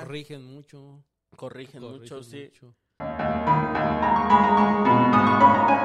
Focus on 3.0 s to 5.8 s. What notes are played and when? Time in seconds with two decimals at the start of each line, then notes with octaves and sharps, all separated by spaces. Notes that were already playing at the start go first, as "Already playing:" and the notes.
Already playing: D#2 C#4
3.19 D#2
3.47 D#3 B5
3.75 D#2
4.02 G#3 A#5
4.16 C#6
4.30 G#3 B5
4.44 A#5
4.57 G#3 C#6
4.85 B2
5.13 G#2 D#6
5.27 C#6
5.40 C#4 B5
5.54 A#5
5.68 C#4 G#5